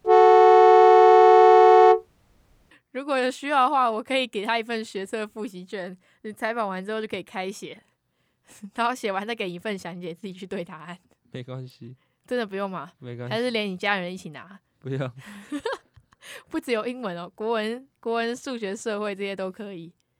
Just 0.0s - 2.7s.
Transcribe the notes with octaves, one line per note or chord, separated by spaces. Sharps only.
F#4 A4